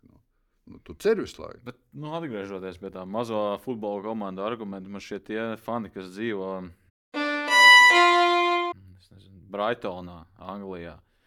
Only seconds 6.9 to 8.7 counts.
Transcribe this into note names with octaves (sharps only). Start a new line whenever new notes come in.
D4
B5
F4